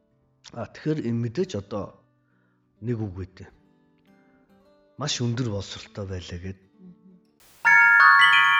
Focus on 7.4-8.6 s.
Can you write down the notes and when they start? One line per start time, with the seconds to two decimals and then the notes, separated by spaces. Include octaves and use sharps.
7.65 A#5 F6 G#6 A6 C#7
7.82 A6
8.00 C#6 D#6 F#6 A6
8.19 B6 F#7 G7
8.33 D7 D#7 G7
8.44 D7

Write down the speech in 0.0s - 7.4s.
А тэгэхээр энэ мэдээж одоо нэг үг гэдэг. Маш өндөр боловсралтай байлаа гэд